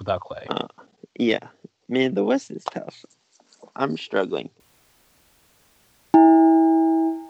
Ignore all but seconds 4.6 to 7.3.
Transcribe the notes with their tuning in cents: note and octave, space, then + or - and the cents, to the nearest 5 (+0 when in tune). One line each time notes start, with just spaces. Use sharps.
E4 -25 G#5 -45